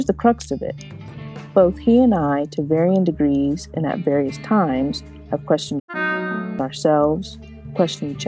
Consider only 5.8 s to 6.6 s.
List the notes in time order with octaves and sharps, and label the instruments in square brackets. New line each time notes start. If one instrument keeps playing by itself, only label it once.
[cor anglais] F4
[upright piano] F#3 [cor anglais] D#4
[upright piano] F#3
A3